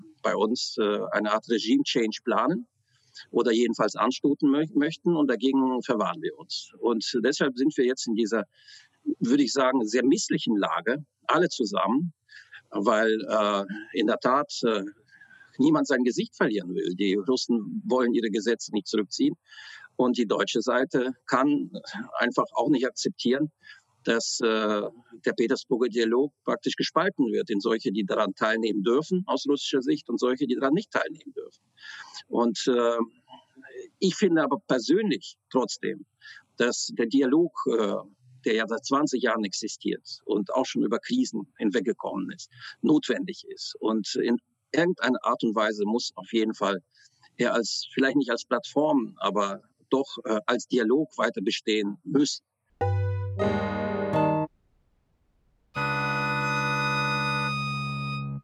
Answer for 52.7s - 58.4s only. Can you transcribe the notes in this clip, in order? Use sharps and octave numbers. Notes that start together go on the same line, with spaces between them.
G2 B4
D#2 G3 G#3 D#5
D#3 A5
C#2 D4 B4 D#6